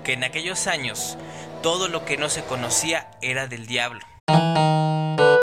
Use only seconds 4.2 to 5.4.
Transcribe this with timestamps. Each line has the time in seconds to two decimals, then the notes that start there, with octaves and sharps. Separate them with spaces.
4.28 D#3
4.34 E3
4.56 D#3
5.18 D3 B4